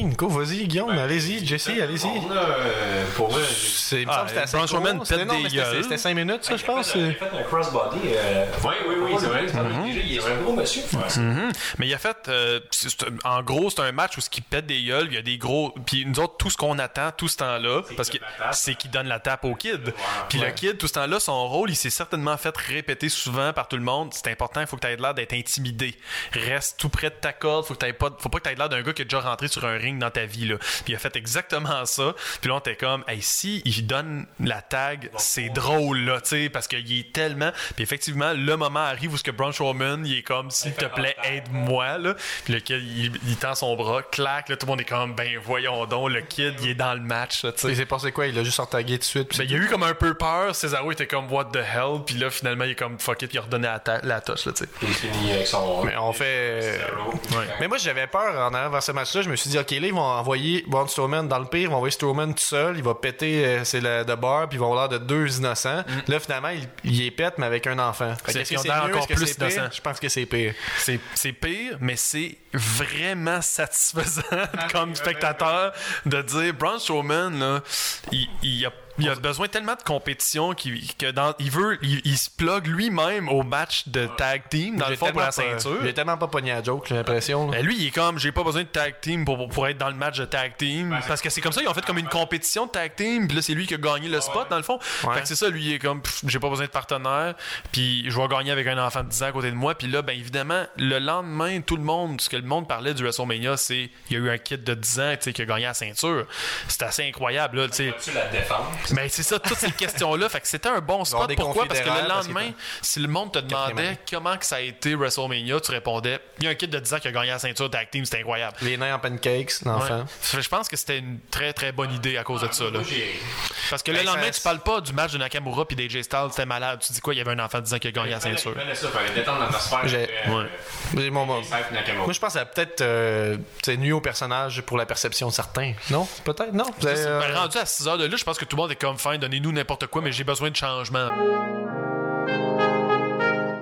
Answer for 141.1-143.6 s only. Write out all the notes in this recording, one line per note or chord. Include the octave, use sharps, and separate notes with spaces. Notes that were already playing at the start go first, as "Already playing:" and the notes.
Already playing: A#2 G#3 G#4
C3 D#3 A#3
C3 D#3 G#3 C5
G#4
C3 D#3 G#3 G#4
A#4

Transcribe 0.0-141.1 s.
Nico, vas-y, Guillaume, allez-y, Jesse, allez-y. Euh, pour vrai, C'est, Ah, Braun Strowman pète des gueules. C'était 5 minutes, ça, je pense. Il a fait un crossbody. euh, Oui, oui, oui, c'est vrai. il est un gros monsieur. Mais il a fait, euh, en gros, c'est un match où ce qui pète des gueules, il y a des gros. Puis nous autres, tout ce qu'on attend tout ce temps-là, parce que c'est qu'il donne la tape au kid. Puis le kid, tout ce temps-là, son rôle, il s'est certainement fait répéter souvent par tout le monde. C'est important, il faut que tu aies l'air d'être intimidé. Reste tout près de ta corde, faut que pas, faut pas que tu aies l'air d'un gars qui est déjà rentré sur un ring dans ta vie là. Puis il a fait exactement ça. Puis là, on était comme, hey, si il donne la tag, c'est drôle là, tu sais, parce qu'il est tellement. Puis effectivement, le moment arrive où ce que Braun Strowman, il est comme, s'il te plaît, aide-moi là. Puis le kid, il, il tend son bras, clac, là, tout le monde est comme, ben voyons donc, le kid, il est dans le match, là, tu sais. Il s'est passé quoi? Il a juste sortagué tout de suite. Ben, il y a eu comme un peu peur. Cesaro était comme what the hell. Puis là, finalement, il est comme fuck it. Il a redonné la, ta- la touche, là, tu sais. Son. Mais on fait. Mais moi, j'avais peur en allant vers ce match-là. Je me suis dit, OK, là, ils vont envoyer Braun Strowman dans le pire. Ils vont envoyer Strowman tout seul. Il va péter euh, c'est le de bar. Puis ils vont avoir l'air de deux innocents. Là, finalement, il, il est pète, mais avec un enfant. Fait est-ce que c'est encore plus innocents. Je pense que c'est pire. C'est, pire, mais c'est vraiment satisfaisant comme spectateur de dire Braun Strowman, là, il, il a il a besoin tellement de compétition qu'il, que dans, il veut, il, il se plug lui-même au match de tag team, dans le fond, pour la ceinture. Il est tellement pas pogné à joke, j'ai l'impression. Ben lui, il est comme, j'ai pas besoin de tag team pour, pour être dans le match de tag team. parce que c'est comme ça, ils ont fait comme une compétition de tag team. Puis là, c'est lui qui a gagné le spot, dans le fond. Fait que c'est ça, lui, il est comme, j'ai pas besoin de partenaire. Puis je vais gagner avec un enfant de 10 ans à côté de moi. Puis là, ben évidemment, le lendemain, tout le monde, ce que le monde parlait du WrestleMania, c'est il y a eu un kid de 10 ans qui a gagné la ceinture. C'est assez incroyable, là, tu sais. Tu la défense. Mais c'est ça, toutes ces questions-là. Fait que c'était un bon spot. des Pourquoi? Parce que le lendemain, que si le monde te demandait comment que ça a été WrestleMania, tu répondais il y a un kid de 10 ans qui a gagné la ceinture tag team, c'était incroyable. Les nains en pancakes, l'enfant. Ouais. Je pense que c'était une très très bonne idée à cause de ça. Là. Parce que le Ben, lendemain, tu parles pas du match de Nakamura puis d'AJ Styles, c'était malade. Tu dis quoi, il y avait un enfant de 10 ans qui a gagné la ceinture. Moi, je pense que ça a peut-être euh, nuit au personnage pour la perception de certains. Non? Peut-être? Non? Avez, euh, Ben, rendu à 6 heures de là, je pense que tout le monde est comme fin, donnez-nous n'importe quoi, mais j'ai besoin de changement.